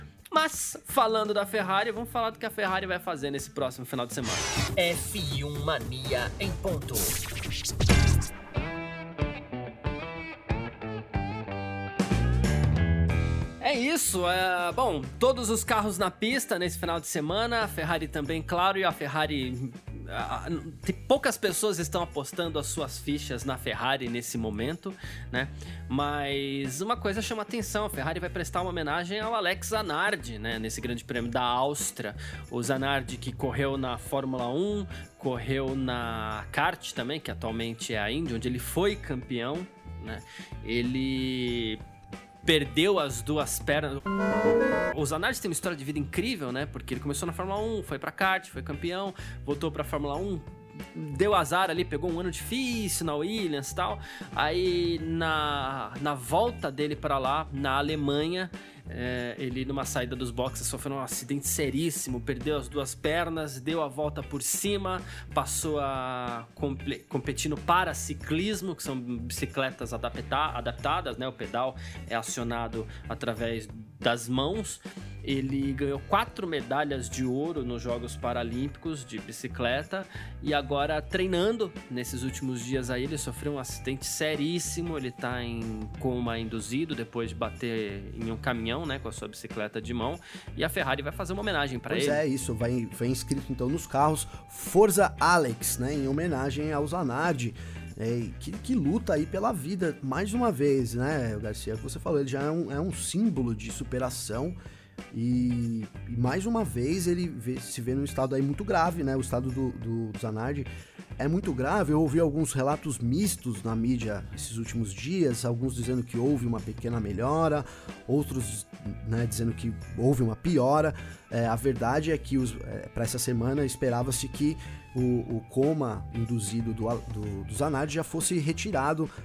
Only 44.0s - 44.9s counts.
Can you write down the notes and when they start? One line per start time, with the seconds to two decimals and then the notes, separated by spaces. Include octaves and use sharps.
44.06 G3 C6 F6
44.19 A3 B4
44.31 G#3 D5 A#5
44.45 A#3 D#4 G#4 A#4
44.60 C4 D4 B4 C#5
44.72 F3 A4 D#5 A#5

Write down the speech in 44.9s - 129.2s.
O Zanardi tem uma história de vida incrível, né? Porque ele começou na Fórmula 1, foi pra kart, foi campeão, voltou pra Fórmula 1, deu azar ali, pegou um ano difícil na Williams e tal. Aí na, na volta dele para lá, na Alemanha, É, ele, numa saída dos boxes, sofreu um acidente seríssimo, perdeu as duas pernas, deu a volta por cima, passou a competir no paraciclismo, que são bicicletas adapta adaptadas, né? O pedal é acionado através das mãos. Ele ganhou quatro medalhas de ouro nos Jogos Paralímpicos de bicicleta e agora treinando nesses últimos dias aí ele sofreu um acidente seríssimo. Ele tá em coma induzido depois de bater em um caminhão, né, com a sua bicicleta de mão. E a Ferrari vai fazer uma homenagem para ele. Pois é, isso vai, vai inscrito então nos carros Forza Alex, né, em homenagem ao Zanardi. É, que, que, luta aí pela vida, mais uma vez, né, Garcia? Você falou, ele já é um, é um símbolo de superação e, e, mais uma vez ele vê, se vê num estado aí muito grave, né? O estado do, do, Zanardi é muito grave. Eu ouvi alguns relatos mistos na mídia esses últimos dias, alguns dizendo que houve uma pequena melhora, outros né, dizendo que houve uma piora. É, a verdade é que é, para essa semana esperava-se que o, o, coma induzido do, do, do Zanardi já fosse retirado